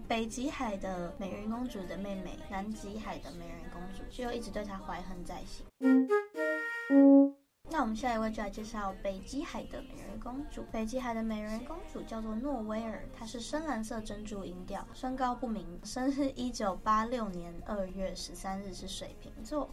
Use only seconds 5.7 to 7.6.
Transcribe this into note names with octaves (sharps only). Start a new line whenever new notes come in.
C4 A#4
G#4
D#4 A#4
C#4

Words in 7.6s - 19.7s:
那我们下一位就来介绍北极海的美人公主。北极海的美人公主叫做诺威尔，她是深蓝色珍珠音调，身高不明，生日一九八六年二月十三日，是水瓶座。